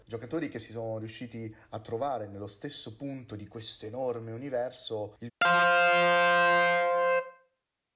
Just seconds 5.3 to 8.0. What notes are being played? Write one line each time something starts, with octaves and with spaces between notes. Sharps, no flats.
C5 F5